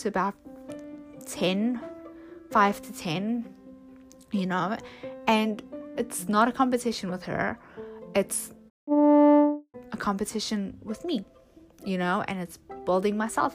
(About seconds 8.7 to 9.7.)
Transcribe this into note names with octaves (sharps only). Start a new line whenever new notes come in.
D4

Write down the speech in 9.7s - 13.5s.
a competition with me, you know, and it's building myself